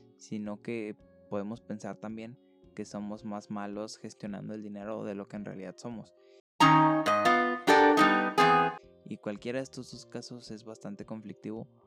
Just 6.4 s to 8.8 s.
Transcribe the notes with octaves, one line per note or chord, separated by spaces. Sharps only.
D#3 C#4 D#4 A#5
G#2 D#5
B3 F4
D4 F#4 G4 A4 A#4 D5
G3 B3 D#4
E2 B3 C4 G#4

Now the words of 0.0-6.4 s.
sino que podemos pensar también que somos más malos gestionando el dinero de lo que en realidad somos.